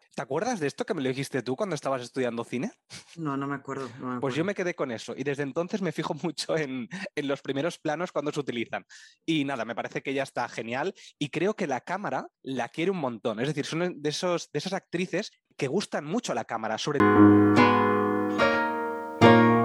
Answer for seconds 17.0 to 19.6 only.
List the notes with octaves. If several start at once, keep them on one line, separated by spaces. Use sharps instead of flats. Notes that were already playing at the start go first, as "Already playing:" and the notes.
Already playing: G#2 G#3 B3 F#4
G#2
G#3 B3 F#4
A#3 D#4 A#4 C#5
A#2 A#3 D#4 A#4 C#5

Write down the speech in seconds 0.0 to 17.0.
¿Te acuerdas de esto que me lo dijiste tú cuando estabas estudiando cine? No, no me acuerdo. Pues yo me quedé con eso y desde entonces me fijo mucho en, en los primeros planos cuando se utilizan. Y nada, me parece que ella está genial y creo que la cámara la quiere un montón. Es decir, son de, esos, de esas actrices que gustan mucho a la cámara, sobre